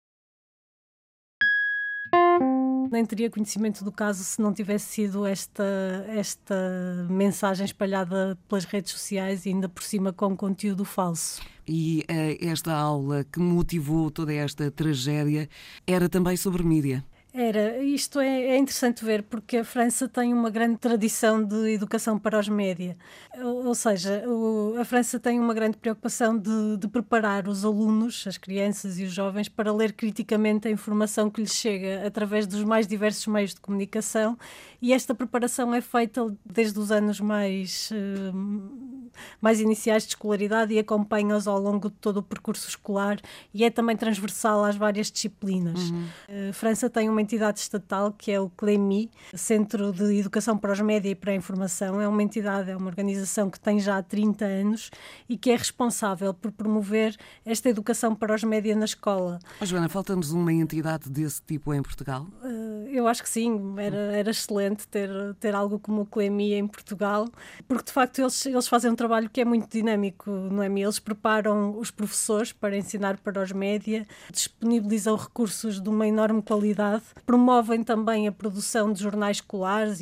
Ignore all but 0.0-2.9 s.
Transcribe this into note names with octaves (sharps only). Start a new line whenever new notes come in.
G#6
F4
C4